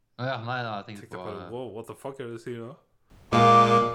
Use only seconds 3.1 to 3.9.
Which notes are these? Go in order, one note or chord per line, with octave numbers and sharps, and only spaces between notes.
A#2 G#3 A#3 D6